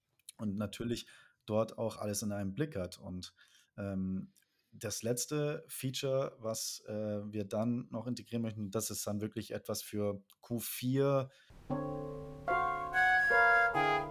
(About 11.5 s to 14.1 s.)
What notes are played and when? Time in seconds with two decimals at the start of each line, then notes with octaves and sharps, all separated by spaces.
11.70 D3 C4 C#5
12.48 F#4 C5 F5 C#6
12.94 F#5 G#6
13.30 A#4 B4 C#5 F5
13.74 D3 E4 G#4 F5 G5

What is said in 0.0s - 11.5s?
und natürlich dort auch alles in einem Blick hat. Und ähm, das letzte Feature, was äh, wir dann noch integrieren möchten, das ist dann wirklich etwas für Q4,